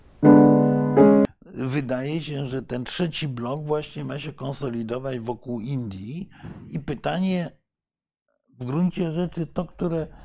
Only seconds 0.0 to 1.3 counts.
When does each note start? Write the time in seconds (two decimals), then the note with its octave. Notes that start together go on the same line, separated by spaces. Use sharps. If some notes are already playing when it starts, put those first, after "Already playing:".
0.23 D3 G#3 B3 D4
0.97 G#3 C#4 G#4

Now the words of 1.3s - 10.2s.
wydaje się, że ten trzeci blok właśnie ma się konsolidować wokół Indii i pytanie, w gruncie rzeczy to, które,